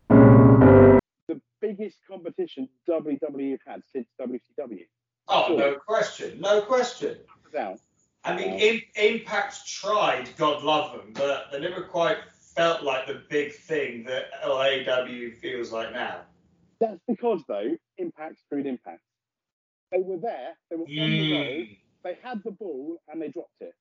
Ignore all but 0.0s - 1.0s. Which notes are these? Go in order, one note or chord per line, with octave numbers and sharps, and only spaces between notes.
C2 A#2 G#3 C#4
G1 G2 G3 C4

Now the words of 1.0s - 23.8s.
the biggest competition WWE have had since WCW. Oh, no question, no question. I mean, Impact tried, God love them, but they never quite felt like the big thing that LAW feels like now. That's because, though, Impact screwed Impact. They were there, they were on mm. the road, they had the ball and they dropped it.